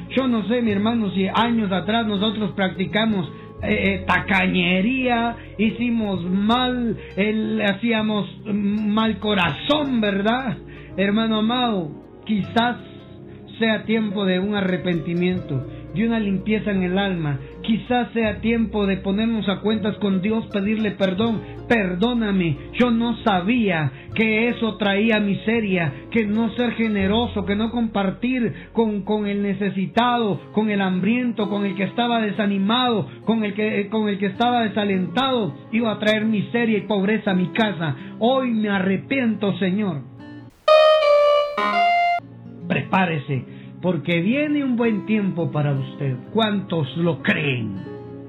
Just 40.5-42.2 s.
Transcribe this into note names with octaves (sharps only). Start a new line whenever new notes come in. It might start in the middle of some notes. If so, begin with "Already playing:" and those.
D#5
D5
G#3
F5